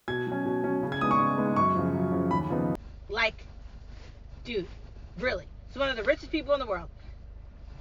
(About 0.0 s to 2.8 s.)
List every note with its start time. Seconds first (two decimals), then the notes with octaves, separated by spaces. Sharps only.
0.08 B2 G#6
0.27 F#3 C#4
0.46 B2
0.64 F#3 C#4
0.83 C#3
0.92 G#6
1.01 G#3 B3 D#4 D#6
1.11 C#6
1.20 C#3
1.38 G#3 B3 D#4
1.56 F#2 C#6
1.75 C#3 F3
1.94 F#2
2.12 C#3 F3
2.31 D#2 B5
2.50 C#3 F3 B3 D#4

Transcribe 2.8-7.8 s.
Like, dude, really. He's one of the richest people in the world.